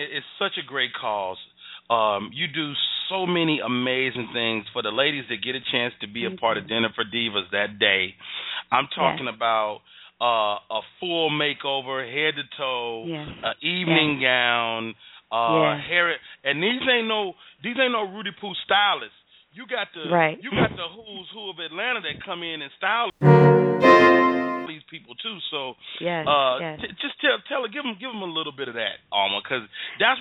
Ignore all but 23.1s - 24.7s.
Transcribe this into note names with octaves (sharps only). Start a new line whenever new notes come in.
D3 F#3 A#3
C4 F4 A4 C5 D#5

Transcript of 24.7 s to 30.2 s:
these people too. So Yes, uh, yes. t- just tell tell give them give them a little bit of that, Alma, because that's